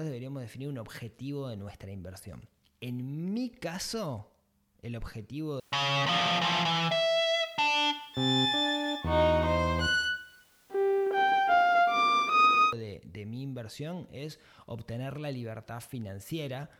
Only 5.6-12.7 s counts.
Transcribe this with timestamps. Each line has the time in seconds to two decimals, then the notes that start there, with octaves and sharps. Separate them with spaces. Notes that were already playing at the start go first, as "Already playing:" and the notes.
5.73 C#3
6.06 E2 F3
6.42 E3 F3
6.65 E3
6.91 E5
7.58 D4
8.17 C3 G#5 A6
8.54 D4
9.04 E2 D#4 F#4
9.45 C5
9.81 F#6
10.72 G4
11.14 G5
11.49 F5
11.90 D6
12.32 D#6